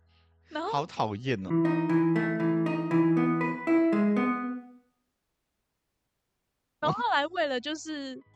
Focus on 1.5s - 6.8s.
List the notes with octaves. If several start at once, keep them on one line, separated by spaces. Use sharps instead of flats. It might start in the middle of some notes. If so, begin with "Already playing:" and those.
Already playing: E3
D#4
E3
A3
E3
D#4
E3
B3
B4
E4
G#3
B3